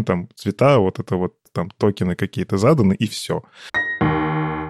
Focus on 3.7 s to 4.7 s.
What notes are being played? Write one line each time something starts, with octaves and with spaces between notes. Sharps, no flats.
A#6
D#2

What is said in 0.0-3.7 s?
там цвета, вот это вот там токены какие-то заданы, и все.